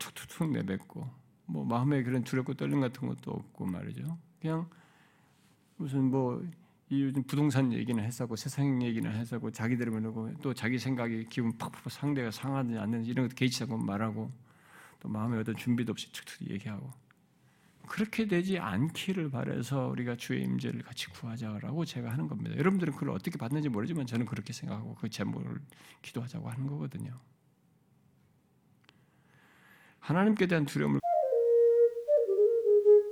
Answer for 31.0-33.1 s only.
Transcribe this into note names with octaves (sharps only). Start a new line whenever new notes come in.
F5
D#5
C5
A#4
D5
A#4
G4
G#4
A#4
G#4
G#4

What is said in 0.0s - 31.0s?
툭툭툭 내뱉고 뭐 마음에 그런 두렵고 떨림 같은 것도 없고 말이죠. 그냥 무슨 뭐 요즘 부동산 얘기는 했었고 세상 얘기는 했었고 자기들이 모르고 또 자기 생각이 기분 팍팍 상대가 상하지 않는 이런 것도 개의치고 말하고 또 마음에 어떤 준비도 없이 툭툭 얘기하고 그렇게 되지 않기를 바래서 우리가 주의 임재를 같이 구하자라고 제가 하는 겁니다. 여러분들은 그걸 어떻게 받는지 모르지만 저는 그렇게 생각하고 그 제목을 기도하자고 하는 거거든요. 하나님께 대한 두려움을